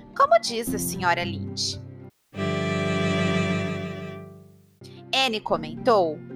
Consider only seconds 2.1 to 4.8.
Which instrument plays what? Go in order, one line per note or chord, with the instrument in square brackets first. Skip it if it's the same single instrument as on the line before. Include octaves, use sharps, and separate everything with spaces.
[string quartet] G2 D3 F3 G4 D5 E5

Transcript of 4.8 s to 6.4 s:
Anne comentou